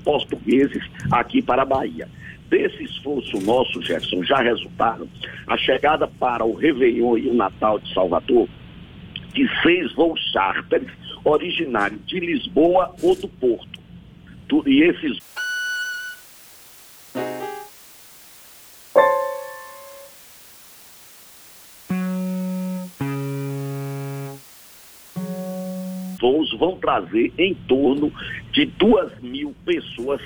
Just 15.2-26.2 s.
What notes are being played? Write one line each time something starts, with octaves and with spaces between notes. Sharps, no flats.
F#6
C3 C4 D#4 F#4 G#4
G4 G#4
C5 C#5 A5 C6 A6
F#3
C#3
F#3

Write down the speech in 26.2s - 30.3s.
voos vão trazer em torno de duas mil pessoas